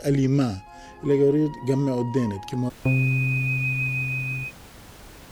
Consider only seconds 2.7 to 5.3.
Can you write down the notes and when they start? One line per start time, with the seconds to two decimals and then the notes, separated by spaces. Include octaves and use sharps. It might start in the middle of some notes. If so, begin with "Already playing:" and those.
2.85 C3 D#7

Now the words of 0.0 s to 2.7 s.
אלימה, אלא גבריות גם מעודנת, כמו